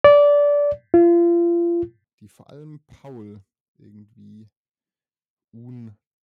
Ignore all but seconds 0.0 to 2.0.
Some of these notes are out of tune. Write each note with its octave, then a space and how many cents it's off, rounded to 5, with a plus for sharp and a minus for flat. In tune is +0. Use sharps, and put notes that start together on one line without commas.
D5 -20
F4 -35